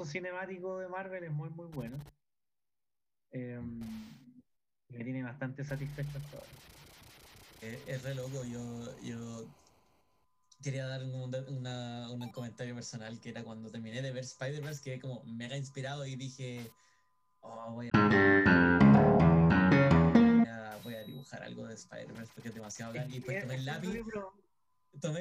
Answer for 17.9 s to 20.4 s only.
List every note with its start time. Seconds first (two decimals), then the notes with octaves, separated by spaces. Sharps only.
17.94 G#2
18.10 G2
18.46 F2
18.80 C#2
18.94 D1
19.19 E2
19.50 F#2
19.71 C#3
19.91 E2
20.15 A#3